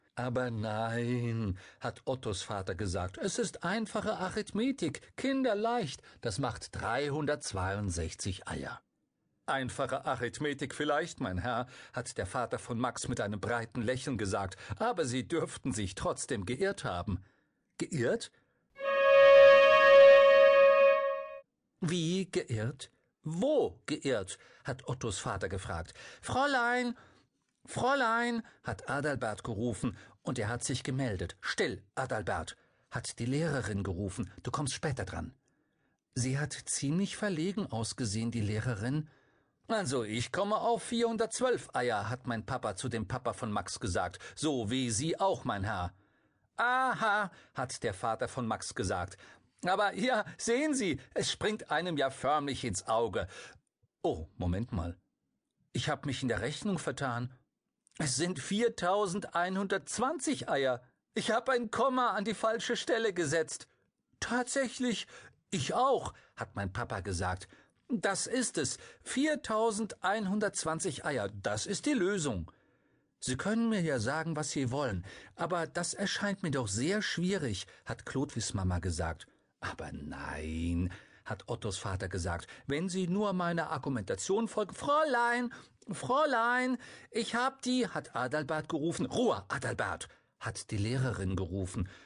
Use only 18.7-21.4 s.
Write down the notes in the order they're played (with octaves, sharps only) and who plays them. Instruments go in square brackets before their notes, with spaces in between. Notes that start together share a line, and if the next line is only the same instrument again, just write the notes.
[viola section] C#5 D#5